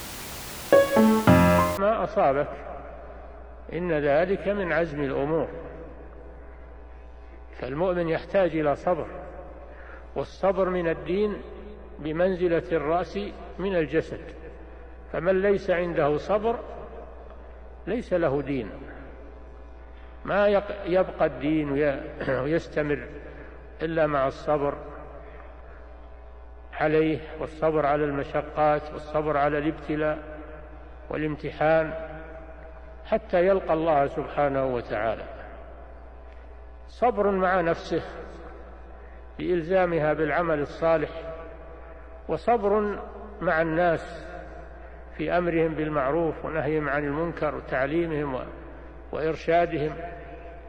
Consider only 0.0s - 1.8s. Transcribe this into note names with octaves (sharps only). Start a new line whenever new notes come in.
C#5
A3
F2
C6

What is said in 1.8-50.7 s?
ما أصابك إن ذلك من عزم الأمور. فالمؤمن يحتاج إلى صبر والصبر من الدين بمنزلة الرأس من الجسد. فمن ليس عنده صبر ليس له دين. ما يبقى الدين ويستمر إلا مع الصبر عليه والصبر على المشقات والصبر على الابتلاء والامتحان حتى يلقى الله سبحانه وتعالى. صبر مع نفسه بإلزامها بالعمل الصالح وصبر مع الناس في أمرهم بالمعروف ونهيهم عن المنكر وتعليمهم وإرشادهم.